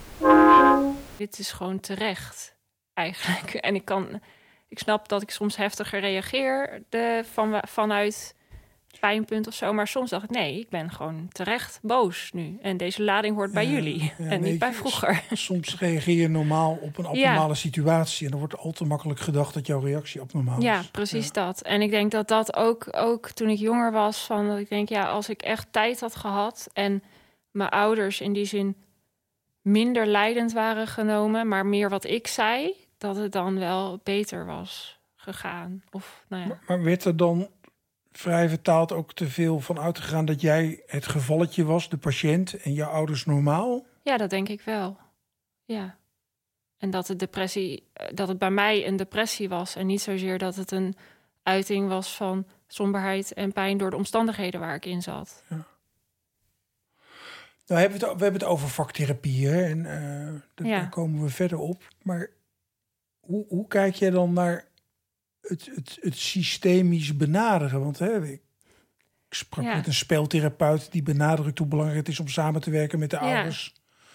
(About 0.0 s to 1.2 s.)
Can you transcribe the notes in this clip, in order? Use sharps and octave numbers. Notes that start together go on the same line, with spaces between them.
D#4 F4 G#4 C5
C#4